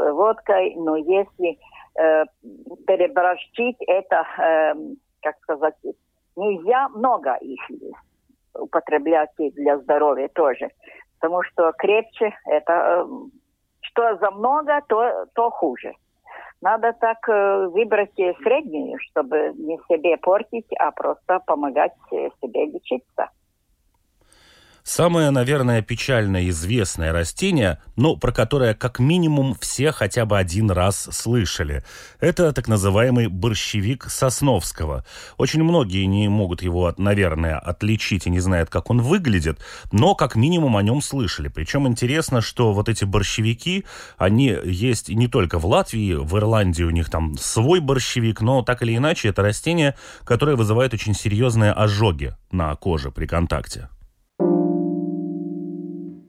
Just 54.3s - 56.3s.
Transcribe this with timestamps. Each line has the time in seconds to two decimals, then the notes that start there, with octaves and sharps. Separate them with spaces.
54.40 F3 G3 D4 D#4 F4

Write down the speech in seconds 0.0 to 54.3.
водкой, но если э, переборщить это, э, как сказать, нельзя много их употреблять для здоровья тоже, потому что крепче это, э, что за много, то, то хуже. Надо так э, выбрать среднюю, чтобы не себе портить, а просто помогать себе лечиться. Самое, наверное, печально известное растение, но про которое как минимум все хотя бы один раз слышали. Это так называемый борщевик Сосновского. Очень многие не могут его, наверное, отличить и не знают, как он выглядит, но как минимум о нем слышали. Причем интересно, что вот эти борщевики, они есть не только в Латвии, в Ирландии у них там свой борщевик, но так или иначе это растение, которое вызывает очень серьезные ожоги на коже при контакте.